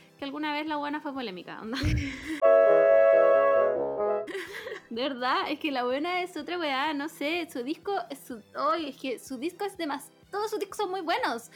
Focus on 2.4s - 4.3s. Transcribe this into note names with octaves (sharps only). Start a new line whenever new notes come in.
F#2 C#5 E5
E3 G#3
F#2
E3 G#3
C#2
B2 G#3
C#2
B2 G#3
E5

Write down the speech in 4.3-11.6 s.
De verdad, es que la buena es otra weá, no sé. Su disco, es su, ay, es que su disco es demasiado. Todos sus discos son muy buenos.